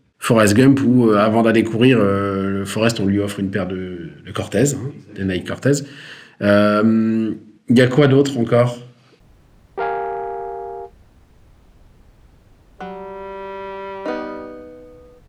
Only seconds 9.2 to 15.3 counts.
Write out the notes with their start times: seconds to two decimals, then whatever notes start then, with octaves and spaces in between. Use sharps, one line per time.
9.78 G4 A#4 F5 G#5
12.80 F#3 G3
14.05 B3 D#4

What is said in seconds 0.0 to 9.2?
Forrest Gump, où euh, avant d'aller courir, le Forrest, on lui offre une paire de, de Cortez, hein, des Nike Cortez. Il y a quoi d'autre encore?